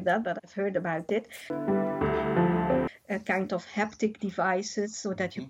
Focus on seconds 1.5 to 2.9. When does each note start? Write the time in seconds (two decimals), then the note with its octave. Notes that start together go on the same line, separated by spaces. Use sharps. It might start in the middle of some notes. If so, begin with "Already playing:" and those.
Already playing: D3 B3 E4
1.68 G3
2.01 D2
2.36 F3
2.70 C4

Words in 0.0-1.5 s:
that, but I've heard about it,